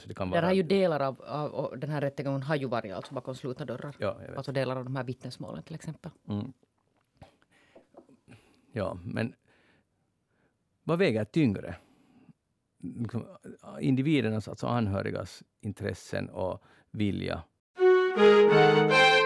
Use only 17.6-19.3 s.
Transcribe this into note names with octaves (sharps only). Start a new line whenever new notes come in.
F#4
G#3 G#4 A#4
D#3 G#3 A4 F#5
A4 C5 G5